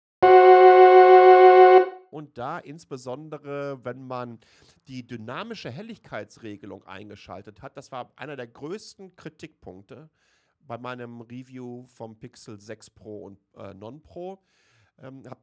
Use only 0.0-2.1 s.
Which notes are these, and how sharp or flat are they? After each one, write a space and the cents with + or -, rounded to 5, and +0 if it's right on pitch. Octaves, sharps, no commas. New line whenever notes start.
F#4 +0 C5 +15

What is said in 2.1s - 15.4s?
und da, insbesondere wenn man die dynamische Helligkeitsregelung eingeschaltet hat, das war einer der größten Kritikpunkte bei meinem Review vom Pixel 6 Pro und äh, Non Pro. Ähm, habe